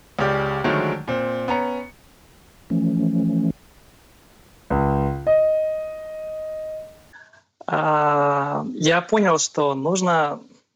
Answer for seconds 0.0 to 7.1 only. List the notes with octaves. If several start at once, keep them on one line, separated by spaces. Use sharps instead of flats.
C#2 C#3 G4 D5
D3 D#3 F3 F#3 G#3 A3
A#2 C4
B3 C#4 A#5 C#7
E3 F3 A3 C#4
C#2
D#5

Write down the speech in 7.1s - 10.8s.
А, я понял, что нужно